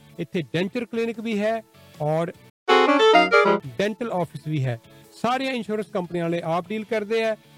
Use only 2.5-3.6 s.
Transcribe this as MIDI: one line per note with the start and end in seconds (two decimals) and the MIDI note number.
2.69 2.86 60
2.69 2.86 66
2.69 2.86 68
2.69 2.86 69
2.87 2.96 61
2.87 2.96 62
2.99 3.10 69
3.14 3.25 42
3.14 3.25 63
3.14 3.25 77
3.32 3.41 68
3.32 3.41 70
3.32 3.41 74
3.45 3.54 53
3.45 3.54 55
3.45 3.54 56